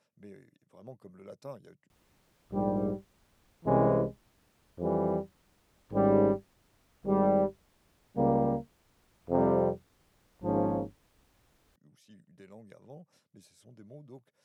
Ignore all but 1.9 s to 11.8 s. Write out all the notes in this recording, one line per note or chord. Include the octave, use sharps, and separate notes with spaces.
A#1 G#2 G3
C2 C3 E3 G#3 C#4
F2 E3 G3
G#1 G#2 G3 C#4
G#1 G#2 G3
C#2 C#3 G3 A#3
F2 C3 G3
G#1 G#2 F3 A#3 C#4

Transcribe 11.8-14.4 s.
aussi eu des langues avant, mais ce sont des mots donc